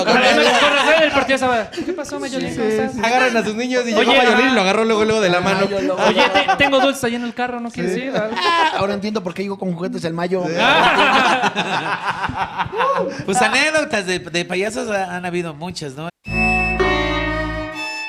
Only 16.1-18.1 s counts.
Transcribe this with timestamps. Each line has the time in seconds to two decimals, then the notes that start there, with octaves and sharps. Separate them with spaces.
16.28 A1 A2 F#4 E7
16.80 D4 D#4 F4 F#4
17.25 D#5
17.74 A5 A6